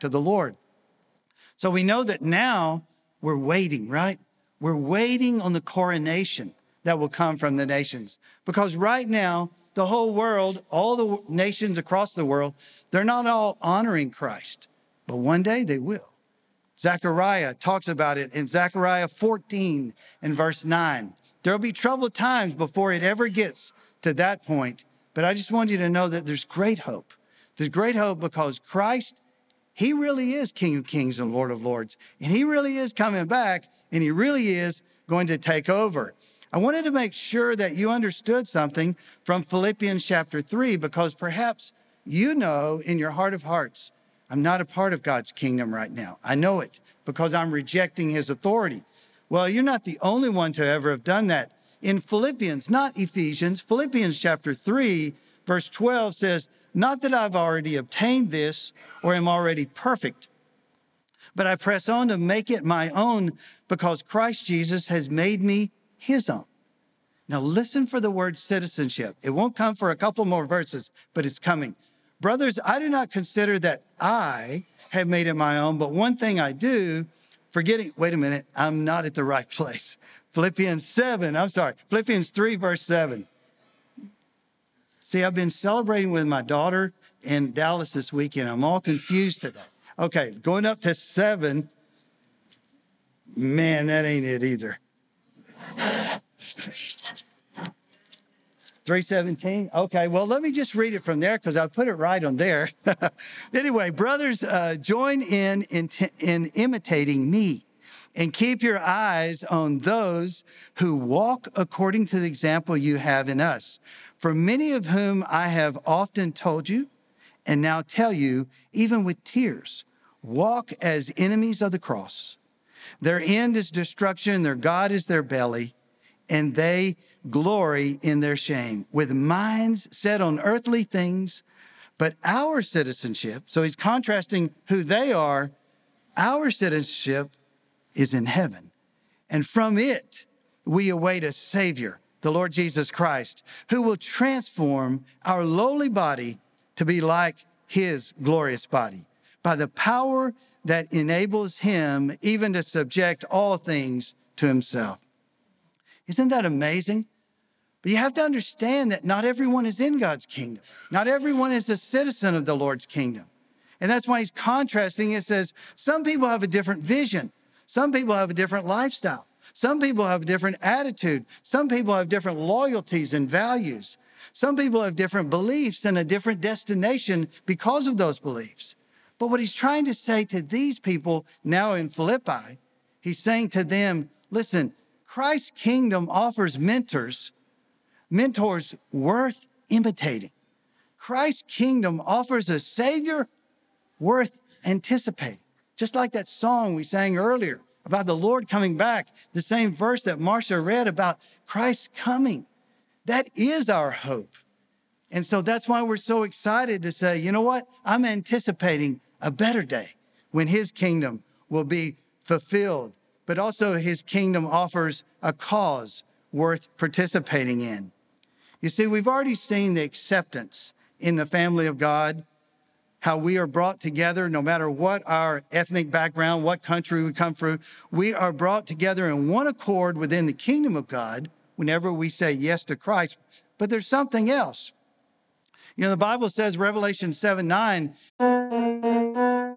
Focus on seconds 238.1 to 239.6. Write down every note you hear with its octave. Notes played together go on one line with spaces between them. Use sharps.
B3
A#3
A#3
B3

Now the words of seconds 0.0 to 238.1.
to the Lord. So we know that now we're waiting, right? We're waiting on the coronation that will come from the nations. Because right now, the whole world, all the nations across the world, they're not all honoring Christ, but one day they will. Zechariah talks about it in Zechariah 14 and verse 9. There'll be troubled times before it ever gets to that point but I just want you to know that there's great hope. There's great hope because Christ, He really is King of Kings and Lord of Lords. And He really is coming back and He really is going to take over. I wanted to make sure that you understood something from Philippians chapter 3 because perhaps you know in your heart of hearts, I'm not a part of God's kingdom right now. I know it because I'm rejecting His authority. Well, you're not the only one to ever have done that. In Philippians, not Ephesians, Philippians chapter 3, verse 12 says, Not that I've already obtained this or am already perfect, but I press on to make it my own because Christ Jesus has made me his own. Now listen for the word citizenship. It won't come for a couple more verses, but it's coming. Brothers, I do not consider that I have made it my own, but one thing I do, forgetting, wait a minute, I'm not at the right place. Philippians 7, I'm sorry, Philippians 3, verse 7. See, I've been celebrating with my daughter in Dallas this weekend. I'm all confused today. Okay, going up to 7. Man, that ain't it either. 317 okay well let me just read it from there because i put it right on there. Anyway brothers uh, join in, in in imitating me and keep your eyes on those who walk according to the example you have in us. For many of whom i have often told you and now tell you even with tears walk as enemies of the cross their end is destruction their god is their belly and they glory in their shame with minds set on earthly things. But our citizenship, so he's contrasting who they are, our citizenship is in heaven. And from it, we await a Savior, the Lord Jesus Christ, who will transform our lowly body to be like his glorious body by the power that enables him even to subject all things to himself. Isn't that amazing? But you have to understand that not everyone is in God's kingdom. Not everyone is a citizen of the Lord's kingdom. And that's why he's contrasting. It says some people have a different vision. Some people have a different lifestyle. Some people have a different attitude. Some people have different loyalties and values. Some people have different beliefs and a different destination because of those beliefs. But what he's trying to say to these people now in Philippi, he's saying to them, listen, Christ's kingdom offers mentors, mentors worth imitating. Christ's kingdom offers a savior worth anticipating. Just like that song we sang earlier about the Lord coming back, the same verse that Marcia read about Christ's coming. That is our hope. And so that's why we're so excited to say, you know what? I'm anticipating a better day when his kingdom will be fulfilled but also his kingdom offers a cause worth participating in. You see, we've already seen the acceptance in the family of God, how we are brought together no matter what our ethnic background, what country we come from. We are brought together in one accord within the kingdom of God whenever we say yes to Christ. But there's something else. You know, the Bible says, Revelation 7 9,